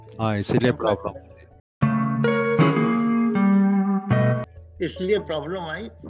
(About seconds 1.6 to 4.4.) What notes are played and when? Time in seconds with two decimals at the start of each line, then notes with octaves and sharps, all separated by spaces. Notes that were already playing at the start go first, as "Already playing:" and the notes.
1.82 C#3 A3
2.24 A#4 C#5
2.59 D#3 F3 F#3 C#4 E4 G#4
2.76 A#3 G#4
3.35 G3
4.11 B2 A3 D#5